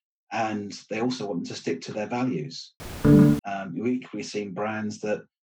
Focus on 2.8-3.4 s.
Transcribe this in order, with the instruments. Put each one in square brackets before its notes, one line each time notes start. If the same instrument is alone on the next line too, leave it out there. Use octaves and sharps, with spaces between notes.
[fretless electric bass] D3 [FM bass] A3
[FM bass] G3
A3